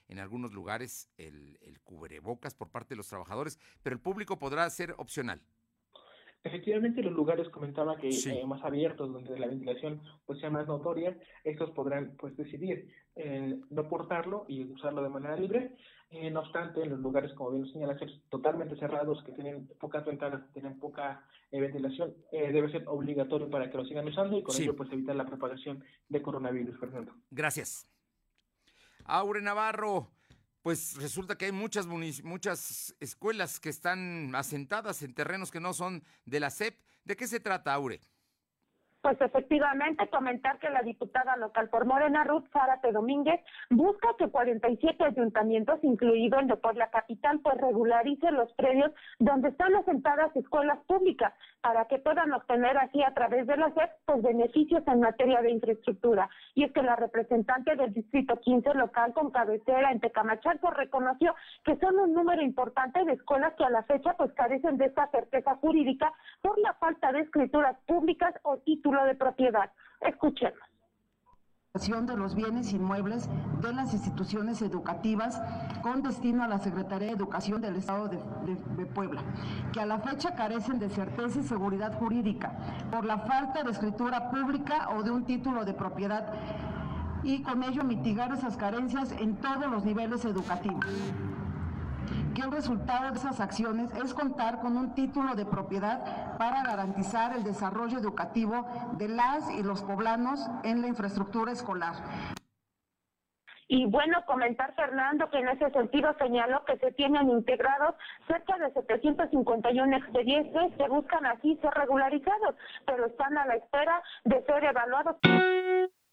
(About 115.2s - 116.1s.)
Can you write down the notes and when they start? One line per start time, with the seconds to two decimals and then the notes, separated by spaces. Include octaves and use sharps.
115.25 F3 A#3 C#4 F#4 F#5